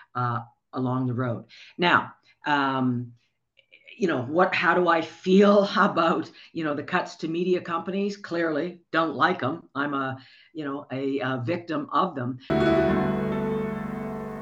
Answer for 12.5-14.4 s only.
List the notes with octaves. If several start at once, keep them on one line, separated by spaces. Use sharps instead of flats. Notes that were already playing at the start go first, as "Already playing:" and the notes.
Already playing: E1 D2 D3 G3 E4 F#4 A4
F#4
E4
F#4
G1 G2 D3 A3
A4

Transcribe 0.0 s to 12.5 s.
Uh, along the road. Now, um, you know what how do i feel about you know the cuts to media companies? Clearly don't like them i'm a you know a, a, victim of them.